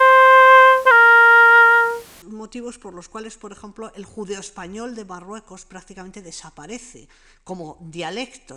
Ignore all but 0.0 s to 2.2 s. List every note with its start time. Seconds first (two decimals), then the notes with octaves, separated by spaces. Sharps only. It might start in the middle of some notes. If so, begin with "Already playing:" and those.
Already playing: C5
0.86 C5
0.91 A#4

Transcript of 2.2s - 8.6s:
motivos por los cuales, por ejemplo, el judeo español de Marruecos prácticamente desaparece como dialecto,